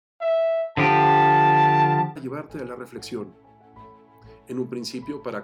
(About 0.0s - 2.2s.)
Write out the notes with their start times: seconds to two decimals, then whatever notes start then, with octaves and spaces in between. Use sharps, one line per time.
0.21 E5
0.77 D3 F3 G4 A5